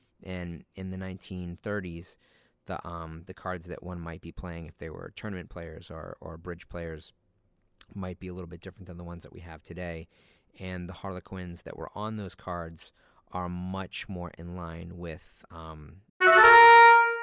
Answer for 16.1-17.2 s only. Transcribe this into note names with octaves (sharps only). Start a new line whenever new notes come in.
F#4
E5
F#4
A4
A#4